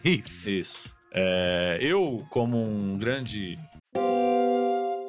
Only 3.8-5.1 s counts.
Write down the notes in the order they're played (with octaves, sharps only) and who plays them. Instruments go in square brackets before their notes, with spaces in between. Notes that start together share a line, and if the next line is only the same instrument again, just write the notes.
[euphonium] B3 [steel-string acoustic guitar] G4 [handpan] C5 [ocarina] F5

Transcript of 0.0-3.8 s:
isso. Isso. É, eu, como um grande